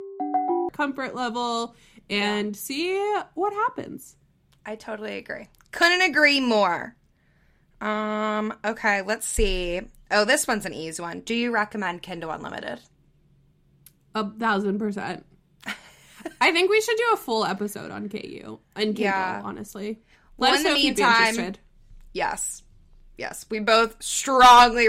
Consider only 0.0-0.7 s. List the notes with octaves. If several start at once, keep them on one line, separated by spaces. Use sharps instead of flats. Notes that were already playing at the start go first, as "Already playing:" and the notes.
Already playing: G4
D4 F#5
F#5
F4 G5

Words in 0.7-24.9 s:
comfort level, and see what happens. I totally agree. Couldn't agree more. Um, okay, let's see. Oh, this one's an easy one. Do you recommend Kindle Unlimited? A thousand percent. I think we should do a full episode on KU and Kindle, Yeah. honestly. Well, Let in us know the if you'd be interested. Yes. Yes. We both strongly